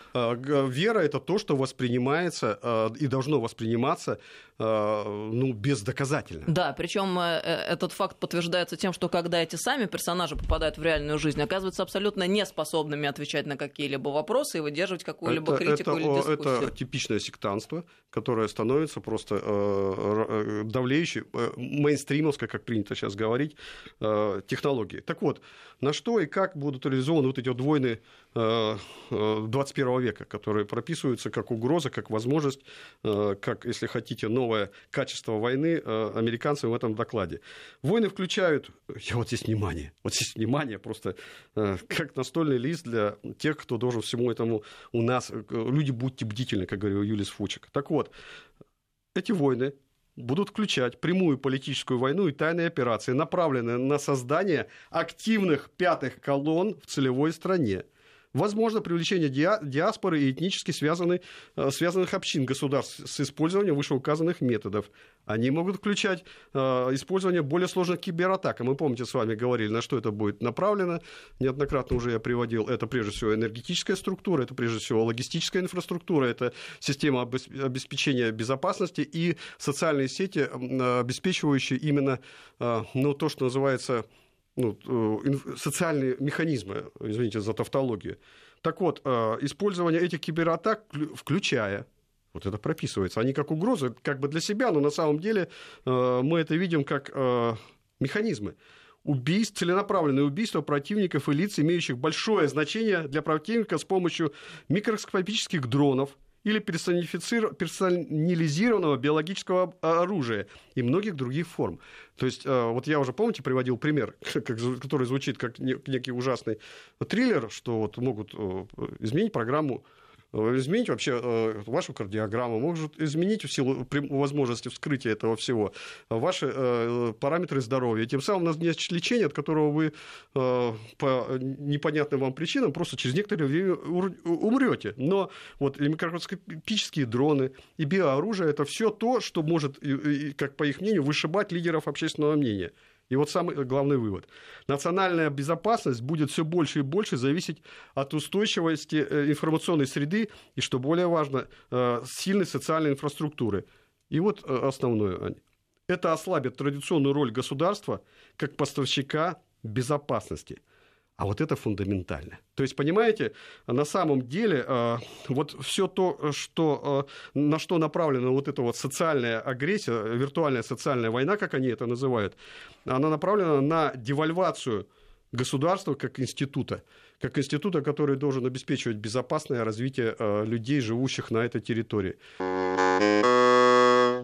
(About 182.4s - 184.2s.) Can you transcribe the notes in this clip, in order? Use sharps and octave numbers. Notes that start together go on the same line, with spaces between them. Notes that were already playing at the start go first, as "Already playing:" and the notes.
Already playing: F#2
F#2
G#2
B2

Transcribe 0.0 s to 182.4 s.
А, вера это то, что воспринимается а, и должно восприниматься а, ну, бездоказательно. Да, причем э, э, этот факт подтверждается тем, что когда эти сами персонажи попадают в реальную жизнь, оказываются абсолютно неспособными отвечать на какие-либо вопросы и выдерживать какую-либо это, критику это, или дискуссию. Это типичное сектанство, которое становится просто э, давлеющей, мейнстримовской, как принято сейчас говорить, технологией. Так вот, на что и как будут реализованы вот эти вот войны 21 века, которые прописываются как угроза, как возможность, как, если хотите, новое качество войны американцам в этом докладе. Войны включают, я вот здесь внимание, вот здесь внимание просто как настольный лист для тех, кто должен всему этому у нас, люди будьте бдительны, как говорил Юлис Фучик. Так вот, эти войны будут включать прямую политическую войну и тайные операции, направленные на создание активных пятых колонн в целевой стране. Возможно привлечение диаспоры и этнически связанных, э, связанных общин государств с использованием вышеуказанных методов. Они могут включать э, использование более сложных кибератак. Мы, помните, с вами говорили, на что это будет направлено. Неоднократно уже я приводил. Это прежде всего энергетическая структура, это прежде всего логистическая инфраструктура, это система обеспечения безопасности и социальные сети, обеспечивающие именно э, ну, то, что называется ну, э, социальные механизмы, извините за тавтологию. Так вот, э, использование этих кибератак, включая вот это прописывается. Они как угрозы, как бы для себя, но на самом деле э, мы это видим как механизмы убийств, целенаправленные убийства противников и лиц, имеющих большое значение для противника с помощью микроскопических дронов, или персонализированного биологического оружия и многих других форм. То есть, э, вот я уже, помните, приводил пример, который звучит как некий ужасный триллер, что вот могут э, изменить программу изменить вообще э, вашу кардиограмму, может изменить в силу возможности вскрытия этого всего ваши э, параметры здоровья. Тем самым назначить лечение, от которого вы по непонятным вам причинам просто через некоторое время умрете. Но вот и микроскопические дроны, и биооружие– это все то, что может, как по их мнению, вышибать лидеров общественного мнения. И вот самый главный вывод. Национальная безопасность будет все больше и больше зависеть от устойчивости э, информационной среды и, что более важно, э, сильной социальной инфраструктуры. И вот э, основное, это ослабит традиционную роль государства как поставщика безопасности– а вот это фундаментально. То есть, понимаете, на самом деле э, вот все то, что, э, на что направлена вот эта вот социальная агрессия, виртуальная социальная война, как они это называют, она направлена на девальвацию государства как института, как института, который должен обеспечивать безопасное развитие э, людей, живущих на этой территории.